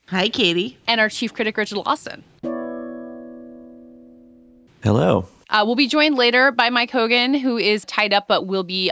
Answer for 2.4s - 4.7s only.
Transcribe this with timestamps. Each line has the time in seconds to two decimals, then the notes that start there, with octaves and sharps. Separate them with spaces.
2.43 B3 E4 C#5 D5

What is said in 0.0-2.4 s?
Hi, Katie. And our chief critic, Richard Lawson.